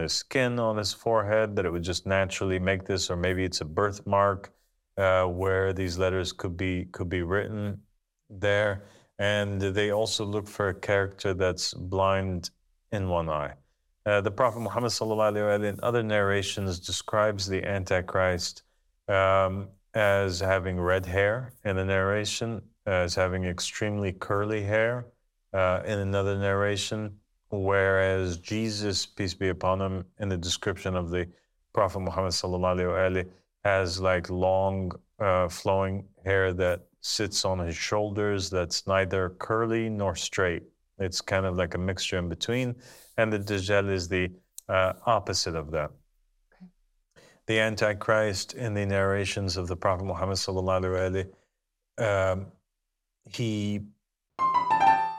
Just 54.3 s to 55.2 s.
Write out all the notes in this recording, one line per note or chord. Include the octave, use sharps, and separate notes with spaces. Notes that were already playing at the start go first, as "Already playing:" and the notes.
C6
B5
A5
G5
A5